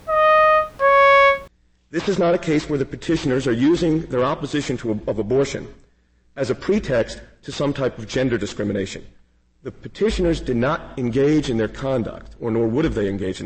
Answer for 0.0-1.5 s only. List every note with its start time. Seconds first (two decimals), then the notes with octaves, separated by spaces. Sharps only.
0.09 D#5
0.82 C#5